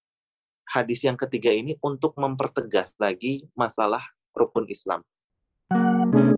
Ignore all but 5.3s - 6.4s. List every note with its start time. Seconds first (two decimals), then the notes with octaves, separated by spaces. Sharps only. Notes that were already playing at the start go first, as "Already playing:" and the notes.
5.71 F#3 A#3 F#5
6.13 C3 A3 B3 C#4 D4 G#4